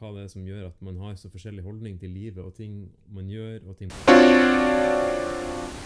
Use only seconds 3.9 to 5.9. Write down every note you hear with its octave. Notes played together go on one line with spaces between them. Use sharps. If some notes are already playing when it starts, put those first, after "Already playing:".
C4 D4 F4 F#4 C#5 D5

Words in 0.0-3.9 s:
hva det er som gjør at man har så forskjellig holdning til livet og ting man gjør og ting